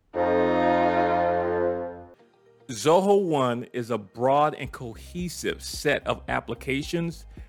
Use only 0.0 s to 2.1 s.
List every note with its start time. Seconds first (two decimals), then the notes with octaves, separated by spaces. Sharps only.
0.15 F2 D#4 F4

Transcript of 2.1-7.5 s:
Zoho One is a broad and cohesive set of applications